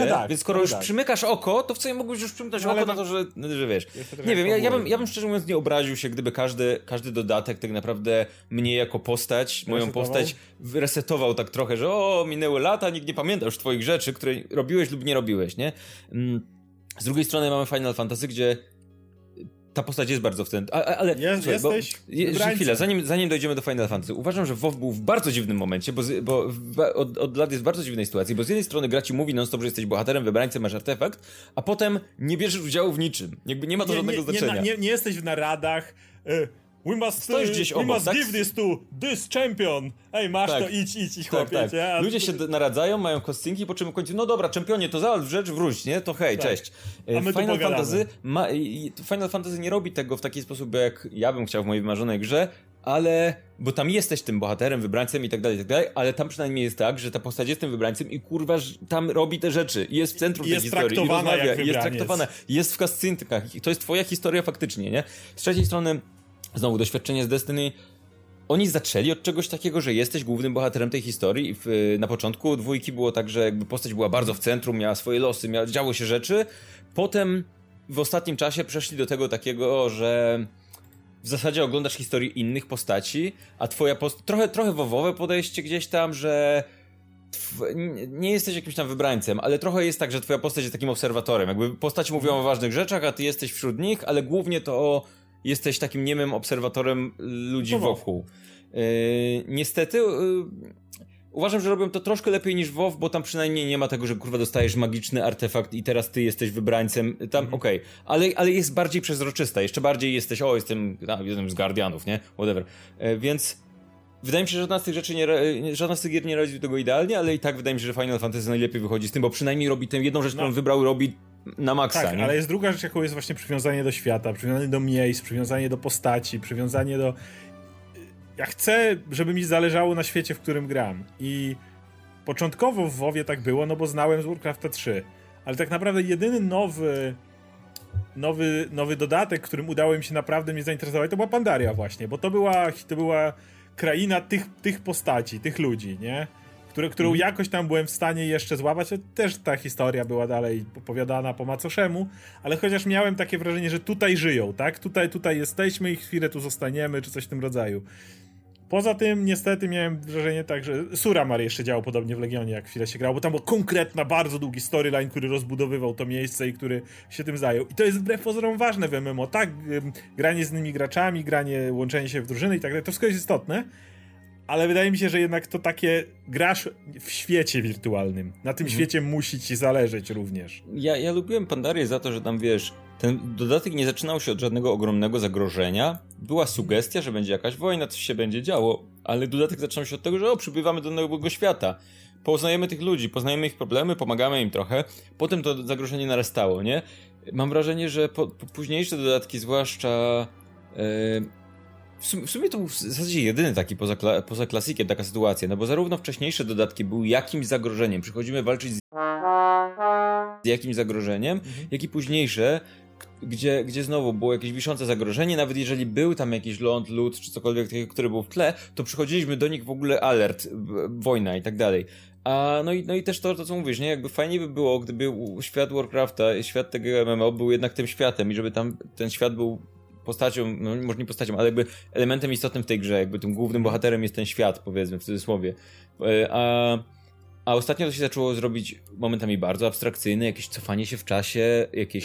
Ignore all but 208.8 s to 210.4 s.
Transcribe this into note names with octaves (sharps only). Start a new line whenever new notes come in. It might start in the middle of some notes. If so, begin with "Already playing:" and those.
D#3
F#3
G#3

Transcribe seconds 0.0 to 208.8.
Tak, Więc skoro już tak. przymykasz oko, to w co mógłbyś już przymknąć no, oko na to, że, że wiesz. Nie wiem, ja, ja, bym, ja bym szczerze mówiąc nie obraził się, gdyby każdy, każdy dodatek tak naprawdę mnie jako postać, moją resetował? postać resetował tak trochę, że o, minęły lata, nikt nie pamięta już twoich rzeczy, które robiłeś lub nie robiłeś, nie? Mm z drugiej strony mamy Final Fantasy, gdzie ta postać jest bardzo w ten. Ale jest, słuchaj, jesteś bo, chwilę, zanim, zanim dojdziemy do Final Fantasy, uważam, że WoW był w bardzo dziwnym momencie, bo, bo od, od lat jest w bardzo dziwnej sytuacji, bo z jednej strony gra ci mówi non-stop, że jesteś bohaterem, wybrańcem, masz artefakt, a potem nie bierzesz udziału w niczym. Jakby nie ma to nie, żadnego nie, znaczenia. Nie, nie, jesteś w naradach. Y We must, Stoisz gdzieś we obok, must tak? give this to this champion. Ej, masz tak. to, idź, idź, idź, chłopie. Tak, tak. Ludzie się naradzają, mają kostynki, po czym końcu, no dobra, czempionie, to załatw rzecz, wróć, nie? To hej, tak. cześć. My Final Fantasy, ma, Final Fantasy nie robi tego w taki sposób, jak ja bym chciał w mojej wymarzonej grze, ale, bo tam jesteś tym bohaterem, wybrańcem i tak dalej, i tak dalej, ale tam przynajmniej jest tak, że ta postać jest tym wybrańcem i kurwa tam robi te rzeczy, jest w centrum tej historii, i rozmawia, jest traktowana, jest w kascynkach, to jest twoja historia faktycznie, nie? Z trzeciej strony, znowu doświadczenie z Destiny. Oni zaczęli od czegoś takiego, że jesteś głównym bohaterem tej historii. Na początku dwójki było tak, że jakby postać była bardzo w centrum, miała swoje losy, miała, działo się rzeczy. Potem w ostatnim czasie przeszli do tego takiego, że w zasadzie oglądasz historię innych postaci, a twoja post... trochę, trochę wowowe podejście gdzieś tam, że nie jesteś jakimś tam wybrańcem, ale trochę jest tak, że twoja postać jest takim obserwatorem. Jakby postaci mówią o ważnych rzeczach, a ty jesteś wśród nich, ale głównie to jesteś takim niemym obserwatorem ludzi no wokół. Yy, niestety, yy, Uważam, że robią to troszkę lepiej niż WoW, bo tam przynajmniej nie ma tego, że kurwa dostajesz magiczny artefakt i teraz ty jesteś wybrańcem. Tam, mhm. okej, okay. ale, ale jest bardziej przezroczysta. Jeszcze bardziej jesteś, o, jestem, jestem z Guardianów, nie? Whatever. E, więc wydaje mi się, że żadna z tych rzeczy nie, żadna z tych gier nie radzi tego idealnie, ale i tak wydaje mi się, że Final Fantasy najlepiej wychodzi z tym, bo przynajmniej robi tę jedną rzecz, no. którą wybrał, robi na maksa, tak, nie? ale jest druga rzecz, jaką jest właśnie przywiązanie do świata, przywiązanie do miejsc, przywiązanie do postaci, przywiązanie do... Ja chcę, żeby mi zależało na świecie, w którym gram i początkowo w WoWie tak było, no bo znałem z Warcrafta 3, ale tak naprawdę jedyny nowy nowy, nowy dodatek, którym udało im się naprawdę mnie zainteresować, to była Pandaria właśnie, bo to była, to była kraina tych, tych postaci, tych ludzi, nie? Które, którą mm. jakoś tam byłem w stanie jeszcze złapać. Też ta historia była dalej opowiadana po macoszemu, ale chociaż miałem takie wrażenie, że tutaj żyją, tak? Tutaj, tutaj jesteśmy i chwilę tu zostaniemy, czy coś w tym rodzaju. Poza tym, niestety, miałem wrażenie tak, że Suramar jeszcze działał podobnie w Legionie, jak chwilę się grało, bo tam był konkretna, bardzo długi storyline, który rozbudowywał to miejsce i który się tym zajął. I to jest wbrew pozorom ważne w MMO, tak? Granie z innymi graczami, granie, łączenie się w drużyny i tak dalej, to wszystko jest istotne, ale wydaje mi się, że jednak to takie grasz w świecie wirtualnym. Na tym mhm. świecie musi ci zależeć również. Ja, ja lubiłem Pandarię za to, że tam wiesz, ten dodatek nie zaczynał się od żadnego ogromnego zagrożenia. Była sugestia, że będzie jakaś wojna, coś się będzie działo, ale dodatek zaczynał się od tego, że o, przybywamy do nowego świata. Poznajemy tych ludzi, poznajemy ich problemy, pomagamy im trochę. Potem to zagrożenie narastało, nie? Mam wrażenie, że po, po późniejsze dodatki, zwłaszcza. Yy, w sumie, w sumie to był w zasadzie jedyny taki poza, poza klasikiem taka sytuacja, no bo zarówno wcześniejsze dodatki były jakimś zagrożeniem, przychodzimy walczyć z